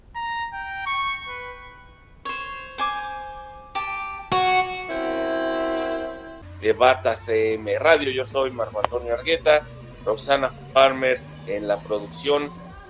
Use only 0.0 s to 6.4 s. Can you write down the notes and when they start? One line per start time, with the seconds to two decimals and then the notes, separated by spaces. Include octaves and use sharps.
0.15 A#5
0.53 G5
0.86 C#6
1.28 B4
2.25 C5 C#5
2.78 C5 G#5 D6
3.75 G4 A5
4.32 F#4 C#5
4.89 F#2 C4 E4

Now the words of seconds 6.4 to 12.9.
de Bata CM Radio. Yo soy Marco Antonio Argueta, Roxana Farmer en la producción.